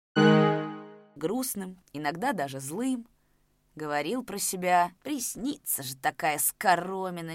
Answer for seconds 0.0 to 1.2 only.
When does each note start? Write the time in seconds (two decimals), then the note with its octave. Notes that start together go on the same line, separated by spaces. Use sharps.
0.16 D#3 G#3 F#6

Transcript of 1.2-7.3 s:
грустным, иногда даже злым. Говорил про себя, приснится же такая скоромина